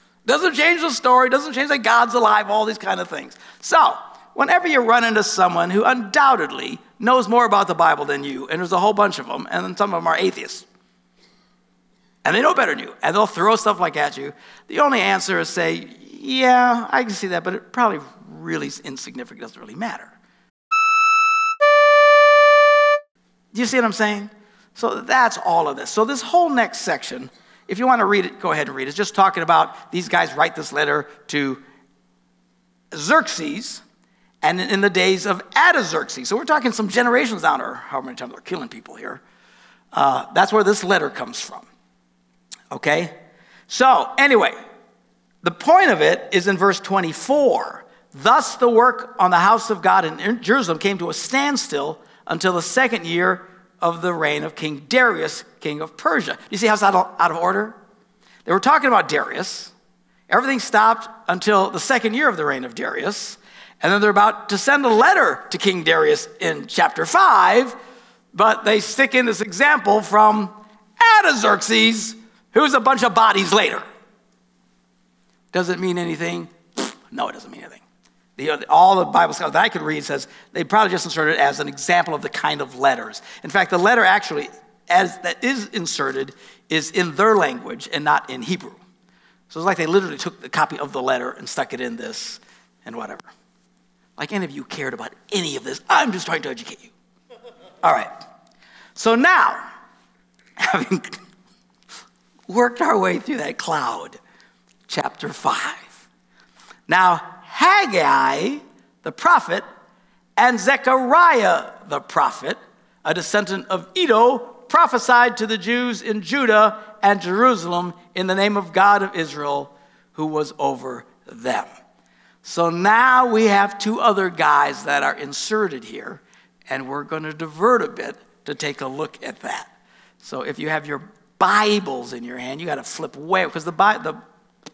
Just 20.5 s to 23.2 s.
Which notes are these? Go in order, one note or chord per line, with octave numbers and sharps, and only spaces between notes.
E6
D5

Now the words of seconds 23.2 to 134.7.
Do you see what I'm saying? So that's all of this. So this whole next section, if you want to read it, go ahead and read it. It's just talking about these guys write this letter to Xerxes and in the days of Artaxerxes. So we're talking some generations down, or however many times they're killing people here. Uh, that's where this letter comes from. Okay? So, anyway, the point of it is in verse 24. Thus, the work on the house of God in Jerusalem came to a standstill until the second year of the reign of King Darius, king of Persia. You see how it's out of, out of order? They were talking about Darius. Everything stopped until the second year of the reign of Darius. And then they're about to send a letter to King Darius in chapter 5, but they stick in this example from Artaxerxes Who's a bunch of bodies later? Does it mean anything? No, it doesn't mean anything. The, all the Bible scholars that I could read says they probably just inserted it as an example of the kind of letters. In fact, the letter actually, as that is inserted, is in their language and not in Hebrew. So it's like they literally took the copy of the letter and stuck it in this and whatever. Like any of you cared about any of this, I'm just trying to educate you. All right. So now, having worked our way through that cloud, chapter 5. Now, Haggai, the prophet, and Zechariah, the prophet, a descendant of Iddo, prophesied to the Jews in Judah and Jerusalem in the name of God of Israel, who was over them. So now we have two other guys that are inserted here, and we're going to divert a bit to take a look at that. So if you have your Bibles in your hand, you got to flip way because the, the